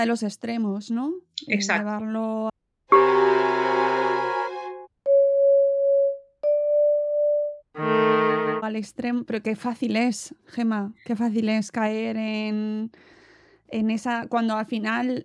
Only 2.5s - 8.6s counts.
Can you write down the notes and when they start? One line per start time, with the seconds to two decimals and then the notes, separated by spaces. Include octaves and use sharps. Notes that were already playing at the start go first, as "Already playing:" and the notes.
2.92 C3 F#4 G4 A#4 C5 C#5 G#5 B5
5.06 C#5
6.43 D5
7.78 D#3 A3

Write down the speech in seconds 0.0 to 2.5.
de los extremos, ¿no? Exacto. Llevarlo